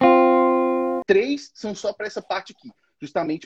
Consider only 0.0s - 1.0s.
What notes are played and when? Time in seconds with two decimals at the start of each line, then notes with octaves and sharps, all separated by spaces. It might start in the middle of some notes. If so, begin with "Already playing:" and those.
0.01 C4 F4